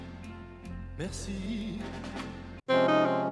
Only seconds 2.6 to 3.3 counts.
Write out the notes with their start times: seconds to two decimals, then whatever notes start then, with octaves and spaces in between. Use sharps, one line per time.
2.69 C3 F3 G#3 C4 C#4
2.88 D#4
3.05 C4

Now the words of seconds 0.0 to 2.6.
merci.